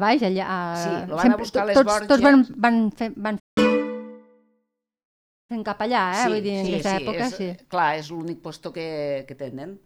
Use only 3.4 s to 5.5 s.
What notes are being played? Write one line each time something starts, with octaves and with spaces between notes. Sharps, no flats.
A3 D4 B4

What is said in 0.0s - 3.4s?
baix, allà... A... Sí, lo van a buscar a les tots, Borges. Tots van, van, fer, van